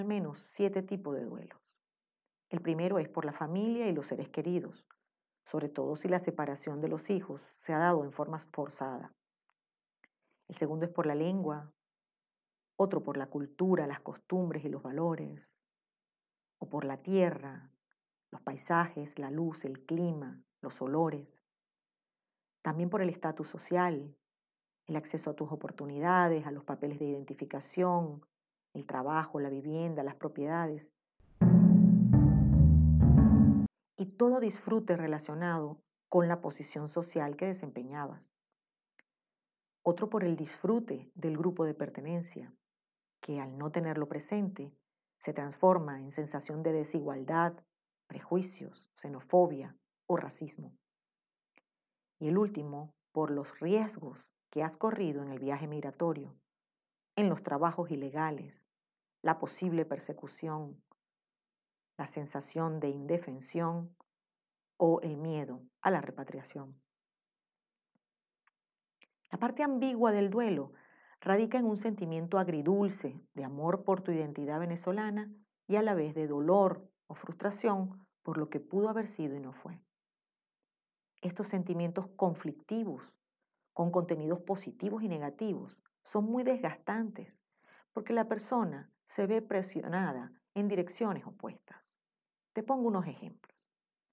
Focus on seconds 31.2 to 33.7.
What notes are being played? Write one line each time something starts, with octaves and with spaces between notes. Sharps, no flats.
B2 F3 F#3 G#3
G#1 C#2 C3 D4
D#2
D#1 C#2 A#2 C#3
F#1 G#2 A3 C#4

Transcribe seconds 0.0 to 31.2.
menos siete tipos de duelos. El primero es por la familia y los seres queridos, sobre todo si la separación de los hijos se ha dado en forma forzada. El segundo es por la lengua, otro por la cultura, las costumbres y los valores, o por la tierra, los paisajes, la luz, el clima, los olores. También por el estatus social, el acceso a tus oportunidades, a los papeles de identificación, el trabajo, la vivienda, las propiedades